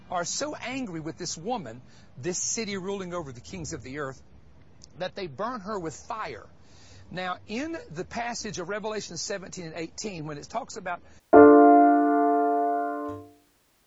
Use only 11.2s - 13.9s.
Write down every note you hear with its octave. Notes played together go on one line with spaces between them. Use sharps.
D4 F4 A4 F5